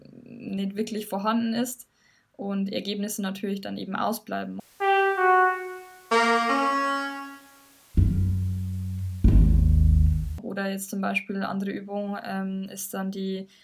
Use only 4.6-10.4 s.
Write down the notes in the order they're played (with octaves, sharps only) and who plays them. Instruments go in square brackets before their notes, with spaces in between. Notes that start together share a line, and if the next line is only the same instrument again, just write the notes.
[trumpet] G4
F#4
[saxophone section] A#3
C#4
[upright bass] F#2
G#1 D#2